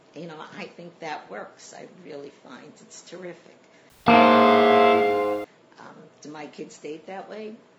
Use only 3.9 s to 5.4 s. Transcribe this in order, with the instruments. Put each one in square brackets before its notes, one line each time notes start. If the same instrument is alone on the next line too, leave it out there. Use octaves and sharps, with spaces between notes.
[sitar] G#2 [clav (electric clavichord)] A#3 [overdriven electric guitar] E4 A5 [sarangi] F5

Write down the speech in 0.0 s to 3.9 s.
you know, I think that works. I really find it's terrific.